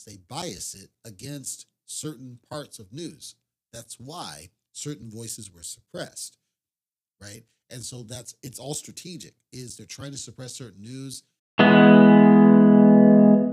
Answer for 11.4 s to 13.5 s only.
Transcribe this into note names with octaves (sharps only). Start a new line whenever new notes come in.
E3 G#3 B3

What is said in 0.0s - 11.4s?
They bias it against certain parts of news. That's why certain voices were suppressed, right? And so that's it's all strategic. Is they're trying to suppress certain news.